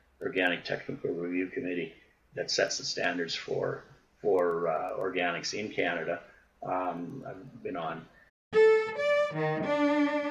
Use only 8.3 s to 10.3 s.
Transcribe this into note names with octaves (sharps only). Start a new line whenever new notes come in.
A4
D5
D#3
D4